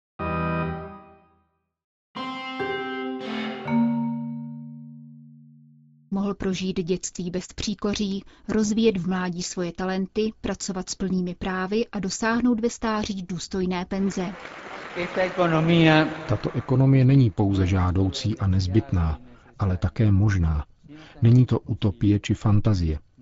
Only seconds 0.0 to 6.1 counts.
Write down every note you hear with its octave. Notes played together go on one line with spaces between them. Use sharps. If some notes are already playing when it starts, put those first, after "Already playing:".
E2 G3 D#5
C4 C6
G4
A3 C4
D3 A#3